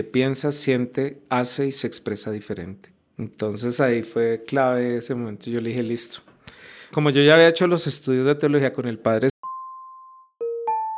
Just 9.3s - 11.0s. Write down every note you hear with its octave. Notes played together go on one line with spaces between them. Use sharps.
C6
A#4
A5